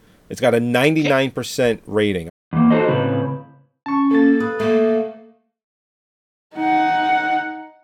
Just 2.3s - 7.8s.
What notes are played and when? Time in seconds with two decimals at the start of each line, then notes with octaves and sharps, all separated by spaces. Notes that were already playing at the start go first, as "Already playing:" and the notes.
2.53 E2 A#3
2.71 D#4 F#4 A4 C5 D#5
2.88 A2 C#3 C4 B4
3.86 C#4 A5 C#6
4.11 A#3 A4 A6
4.40 B4 D#6
4.60 A3 A#3
6.54 D#4 F#5